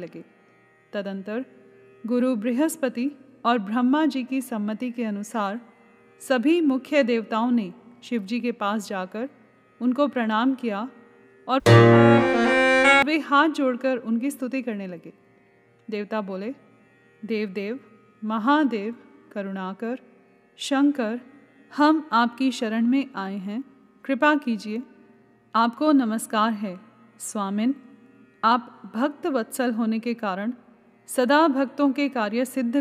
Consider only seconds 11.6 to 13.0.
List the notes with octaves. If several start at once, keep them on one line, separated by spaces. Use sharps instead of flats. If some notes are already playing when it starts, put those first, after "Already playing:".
A#2 D#4
C#4
C4
A#3
C4
C#4